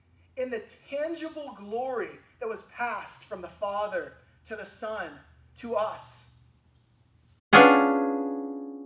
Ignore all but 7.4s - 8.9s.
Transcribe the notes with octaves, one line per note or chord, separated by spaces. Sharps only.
B3 C#4 D4 F4 G#4 F#5